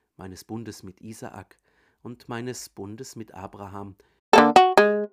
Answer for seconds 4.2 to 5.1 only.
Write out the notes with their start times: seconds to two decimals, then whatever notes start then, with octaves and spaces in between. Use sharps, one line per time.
4.33 D3 A#3 A4
4.56 F#4
4.77 G#3